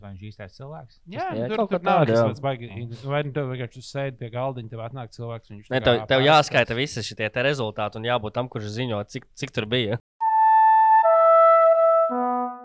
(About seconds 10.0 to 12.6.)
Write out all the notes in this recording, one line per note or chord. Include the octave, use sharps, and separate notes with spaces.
A5
E5
E5
B3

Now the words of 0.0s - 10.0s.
vai viņš īstais cilvēks? Jā, Jā, tur kaut kā tāda, kas. Vai nu tev vienkārši sēdi pie galdiņa, tev atnāk cilvēks, viņš Ne, tev, tev jāskaita visi šie te rezultāti un jābūt tam, kurš ziņo, cik, cik tur bija.